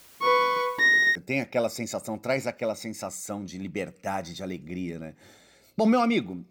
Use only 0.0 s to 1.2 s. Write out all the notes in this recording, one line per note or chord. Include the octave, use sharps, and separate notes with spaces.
B4 C#6
A#6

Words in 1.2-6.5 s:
tem aquela sensação, traz aquela sensação de liberdade, de alegria, né? Bom, meu amigo,